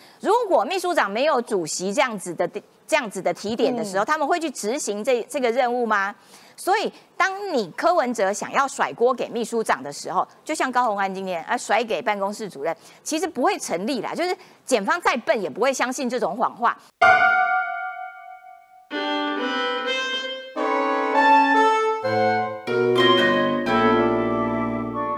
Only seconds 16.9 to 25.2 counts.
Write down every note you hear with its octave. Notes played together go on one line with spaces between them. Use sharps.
F5 F#5 D6 F6 F#6
D4 G4
C4 B4
C5
C4 C#4 D#4 A4 B4 C#5
C#4 A5
A4
A2 C5 F#5
B2 A#4
C4 F4 C#5 D#5 C6 D6
G1 B4 C5 D#5
A#1 B3 G4 A4 C#5 E5 B5
E4 F4 D5 D6
D4 C#6